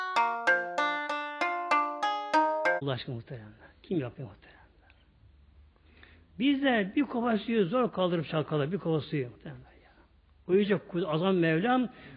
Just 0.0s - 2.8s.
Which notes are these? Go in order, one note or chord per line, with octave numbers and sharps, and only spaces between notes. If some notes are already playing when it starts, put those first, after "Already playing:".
Already playing: F#4
A#3
F3
D4
D4
F4
D4
G#4
D#4
F3